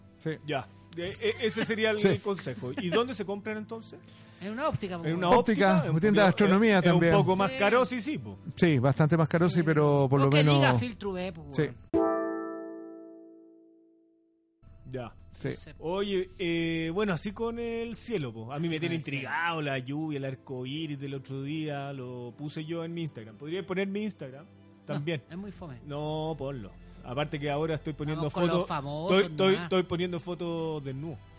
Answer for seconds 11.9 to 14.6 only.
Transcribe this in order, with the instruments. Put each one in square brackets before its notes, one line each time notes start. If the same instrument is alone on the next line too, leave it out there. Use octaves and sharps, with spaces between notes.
[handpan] E4 G4 A4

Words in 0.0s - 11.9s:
Sí. Ya. E- ese sería el Sí. consejo. ¿Y dónde se compran entonces? Es una óptica. En una. Óptica, óptica. es un tienda de astronomía es- también. Es un poco más Sí. caro, sí, sí. po. Sí, bastante más caro, sí, pero por O lo que menos. diga filtro UV, po, Sí.